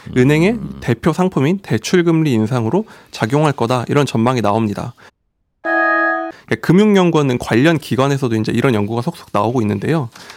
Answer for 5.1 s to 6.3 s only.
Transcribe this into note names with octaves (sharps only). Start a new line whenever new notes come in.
E4 D#5 E5 F#5 G#5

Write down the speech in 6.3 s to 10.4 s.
그러니까 금융연구원 관련 기관에서도 이제 이런 연구가 속속 나오고 있는데요.